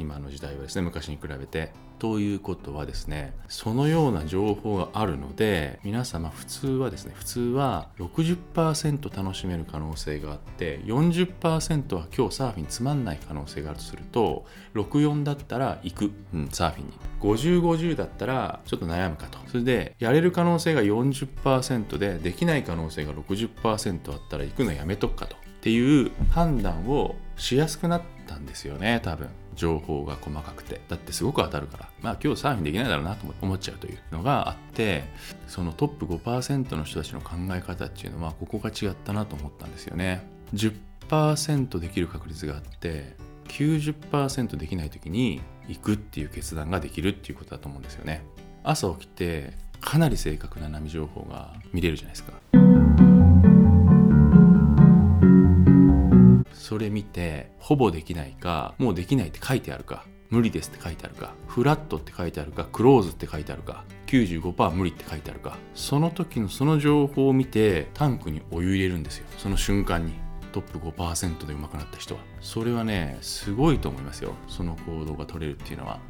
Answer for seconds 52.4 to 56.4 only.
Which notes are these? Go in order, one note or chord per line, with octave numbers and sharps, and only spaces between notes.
D3 F#3 B3
D2
D3 F#3 B3
F2
D3 F#3 A3
F2
D3 F#3 A3
D2
D3 F3 G#3
D2
D3 F3 G#3
F2
C#3 F#3
F2
C#3 F#3
C#2
B2 F#3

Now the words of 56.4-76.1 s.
それ見てほぼできないかもうできないって書いてあるか無理ですって書いてあるかフラットって書いてあるかクローズって書いてあるか95%無理って書いてあるかその時のその情報を見てタンクにお湯入れるんですよ。その瞬間に。トップ5%で上手くなった人は。それはねすごいと思いますよ。その行動が取れるっていうのは。